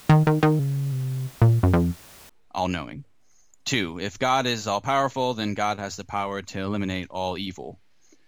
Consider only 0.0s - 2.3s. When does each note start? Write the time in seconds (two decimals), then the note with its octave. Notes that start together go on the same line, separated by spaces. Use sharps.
0.09 D#3
0.27 D#3
0.43 D#3
0.59 C#3
0.92 C3
1.42 A#2
1.63 F#2
1.74 F2